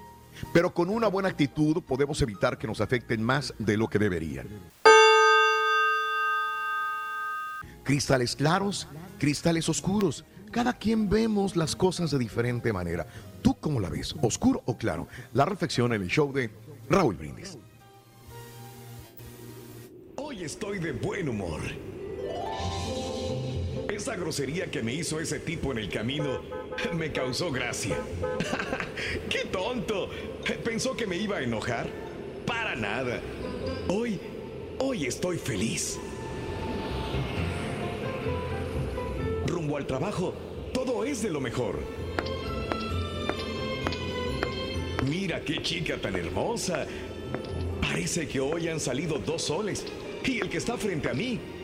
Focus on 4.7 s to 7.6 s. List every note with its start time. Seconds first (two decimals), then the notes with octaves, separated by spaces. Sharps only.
4.85 A4 D#6 G6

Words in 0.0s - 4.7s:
Pero con una buena actitud podemos evitar que nos afecten más de lo que deberían.